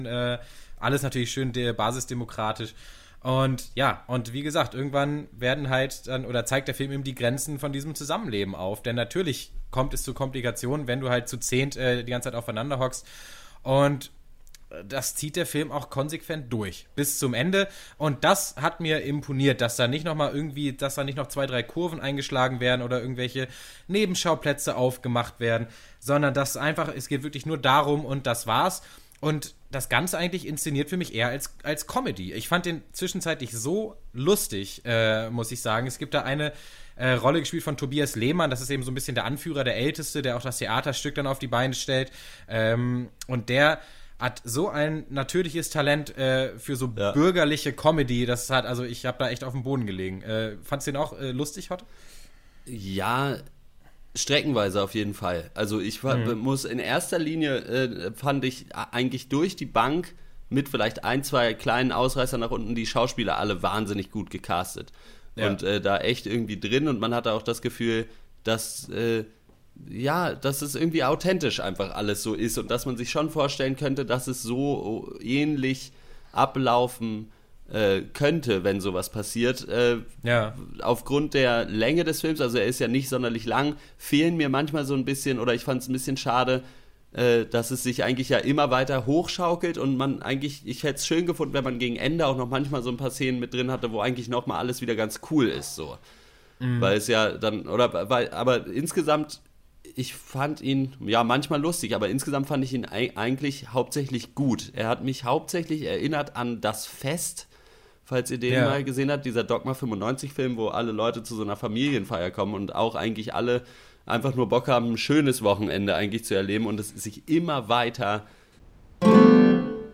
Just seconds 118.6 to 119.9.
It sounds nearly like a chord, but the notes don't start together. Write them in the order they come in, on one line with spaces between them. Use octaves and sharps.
F3 A3 D3 G3 B3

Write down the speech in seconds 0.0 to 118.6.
Äh, alles natürlich schön der basisdemokratisch. Und ja, und wie gesagt, irgendwann werden halt dann, oder zeigt der Film eben die Grenzen von diesem Zusammenleben auf. Denn natürlich kommt es zu Komplikationen, wenn du halt zu zehnt äh, die ganze Zeit aufeinander hockst. Und das zieht der Film auch konsequent durch bis zum Ende und das hat mir imponiert, dass da nicht noch mal irgendwie, dass da nicht noch zwei drei Kurven eingeschlagen werden oder irgendwelche Nebenschauplätze aufgemacht werden, sondern dass einfach es geht wirklich nur darum und das war's und das Ganze eigentlich inszeniert für mich eher als, als Comedy. Ich fand den zwischenzeitlich so lustig, äh, muss ich sagen. Es gibt da eine äh, Rolle gespielt von Tobias Lehmann, das ist eben so ein bisschen der Anführer, der Älteste, der auch das Theaterstück dann auf die Beine stellt. Ähm, und der hat so ein natürliches Talent äh, für so ja. bürgerliche Comedy. Das hat, also ich habe da echt auf dem Boden gelegen. Äh, fandst du den auch äh, lustig, Hot? Ja, streckenweise auf jeden Fall. Also ich mhm. muss in erster Linie, äh, fand ich eigentlich durch die Bank mit vielleicht ein, zwei kleinen Ausreißern nach unten die Schauspieler alle wahnsinnig gut gecastet. Ja. Und äh, da echt irgendwie drin und man hatte auch das Gefühl, dass äh, ja, dass es irgendwie authentisch einfach alles so ist und dass man sich schon vorstellen könnte, dass es so ähnlich ablaufen äh, könnte, wenn sowas passiert. Äh, ja. Aufgrund der Länge des Films, also er ist ja nicht sonderlich lang, fehlen mir manchmal so ein bisschen, oder ich fand es ein bisschen schade, äh, dass es sich eigentlich ja immer weiter hochschaukelt und man eigentlich, ich hätte es schön gefunden, wenn man gegen Ende auch noch manchmal so ein paar Szenen mit drin hatte, wo eigentlich nochmal alles wieder ganz cool ist, so. Mhm. Weil es ja dann, oder, weil, aber insgesamt ich fand ihn, ja, manchmal lustig, aber insgesamt fand ich ihn eigentlich hauptsächlich gut. Er hat mich hauptsächlich erinnert an das Fest, falls ihr den ja. mal gesehen habt, dieser Dogma 95 Film, wo alle Leute zu so einer Familienfeier kommen und auch eigentlich alle einfach nur Bock haben, ein schönes Wochenende eigentlich zu erleben und es sich immer weiter